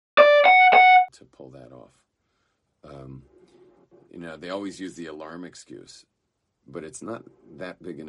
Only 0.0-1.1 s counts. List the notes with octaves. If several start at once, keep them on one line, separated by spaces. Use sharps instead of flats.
D5
F#5
F#5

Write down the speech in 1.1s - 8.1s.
to pull that off. Um, you know, they always use the alarm excuse, but it's not that big an